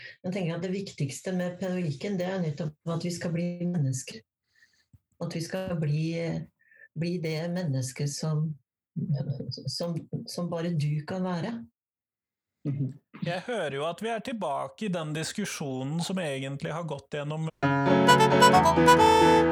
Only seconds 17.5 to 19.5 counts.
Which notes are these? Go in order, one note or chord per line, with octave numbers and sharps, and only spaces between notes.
C#3
F#3 A3 C#4
C#3 B4
A4
F#3 A3 C#4
B4
E2 F#4
E4
E3 B3
B4
E2 A4
E3 B3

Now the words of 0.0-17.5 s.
jeg tenker at det viktigste med pedagogikken det er nettopp at vi skal bli mennesker. At vi skal bli, bli det mennesket som som, som bare du kan være. Jeg hører jo at vi er tilbake i den diskusjonen som egentlig har gått gjennom,